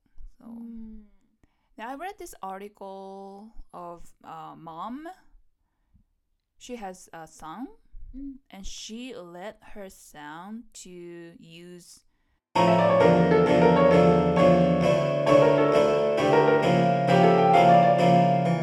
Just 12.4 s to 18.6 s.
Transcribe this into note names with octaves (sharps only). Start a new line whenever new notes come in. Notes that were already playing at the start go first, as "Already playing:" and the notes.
A2 F3 C#4 E4 A#5
E5
D5
C#5
E2 D3 F3 A#4
A4
E2 D3 F3 A4
A#4
C#5
E2 D3 F3 A4
E2 D3 F3 C#5
D2 D3 A3 E4
D2 D3 A3 E4 C#5
A#4
A4
D2 D3 A3 E4
D2 D3 A3 E4 G4
A#4
A#4
C#3 F3 A#3 E4
C#3 F3 A#3 E4 G4
A4
G5
C#3 F3 A#3 E4 F5
D5
D5
C#3 F3 A#3 E4
E3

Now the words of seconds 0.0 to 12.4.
そう。うん Now, I read this article of uh, mom. She has a son, うん and she let her son to use